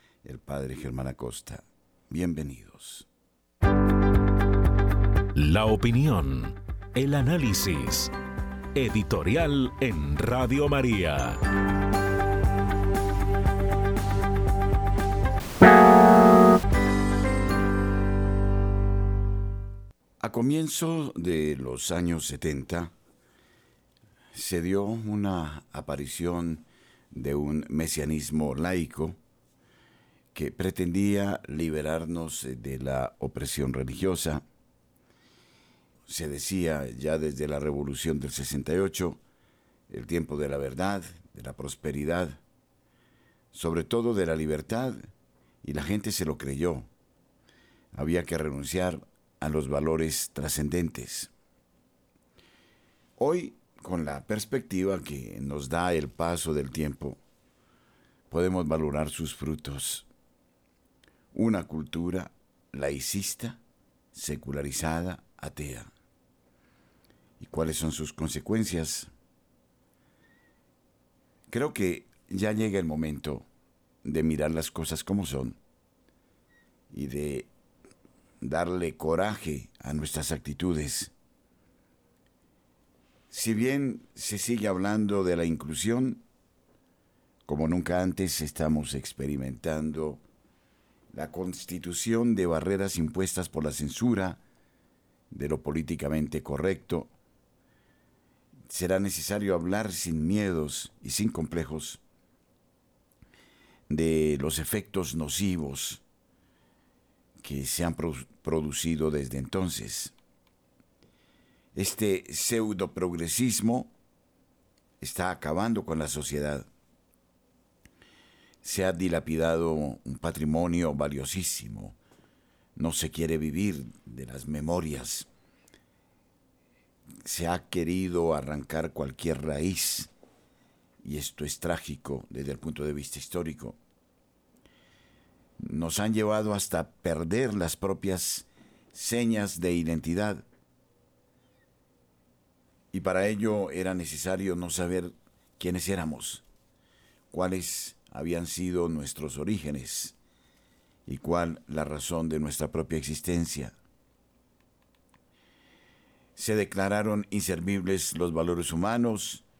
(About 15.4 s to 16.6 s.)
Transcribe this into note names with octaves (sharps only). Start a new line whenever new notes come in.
F#3 A3 A#3 F#4 G#4